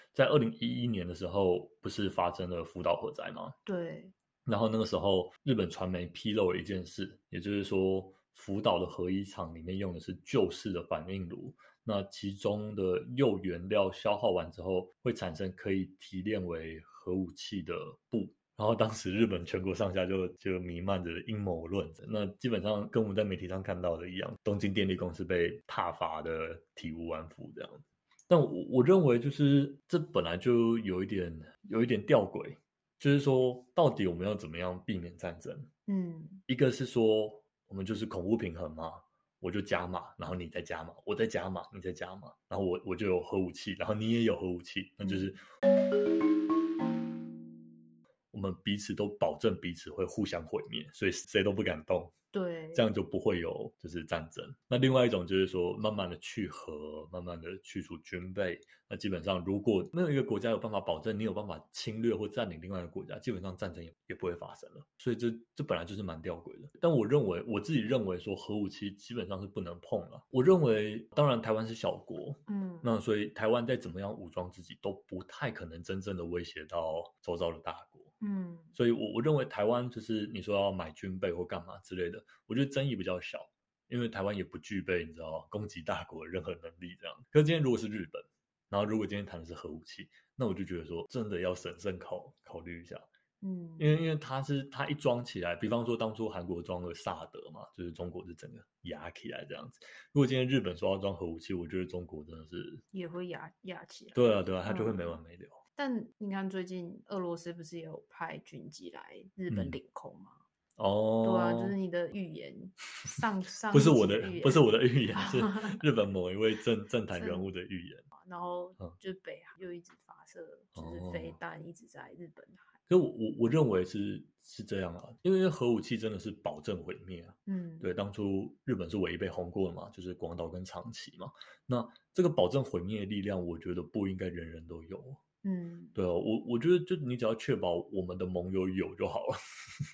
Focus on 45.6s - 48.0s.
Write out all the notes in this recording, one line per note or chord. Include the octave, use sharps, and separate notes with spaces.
G3 B3 C#5
D#5
G#4
E4
D#4
E4
E3 A#3 C#4